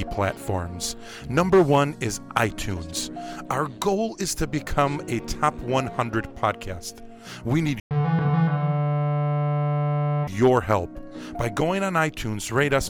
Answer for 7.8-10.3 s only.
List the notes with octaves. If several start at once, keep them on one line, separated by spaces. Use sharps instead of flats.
D3
E3
D3
E3
D3